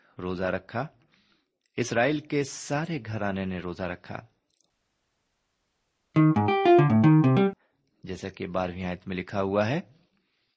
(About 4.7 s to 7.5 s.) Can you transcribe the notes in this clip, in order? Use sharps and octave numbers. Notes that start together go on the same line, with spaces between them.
D#3
G#2
G4
F4
D3
A2
D#3
C3
G3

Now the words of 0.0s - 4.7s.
روزہ رکھا، اسرائیل کے سارے گھرانے نے روزہ رکھا،